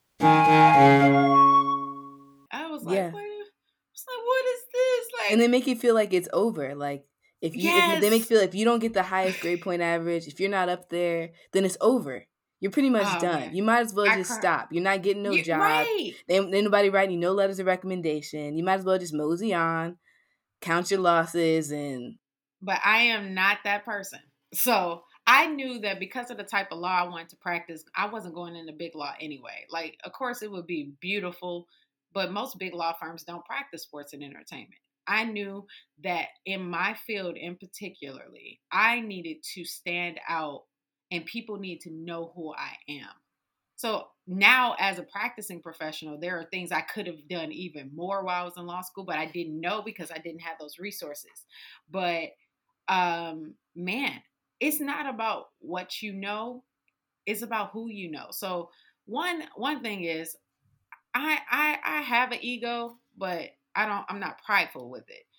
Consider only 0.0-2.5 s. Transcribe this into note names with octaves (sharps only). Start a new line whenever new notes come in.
D#3 G#5
D#3
F5
C#3
C#6